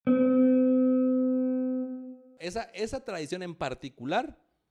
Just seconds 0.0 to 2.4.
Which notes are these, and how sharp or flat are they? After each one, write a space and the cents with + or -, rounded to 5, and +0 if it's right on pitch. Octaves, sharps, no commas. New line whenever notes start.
C4 -35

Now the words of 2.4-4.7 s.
esa, esa tradición en particular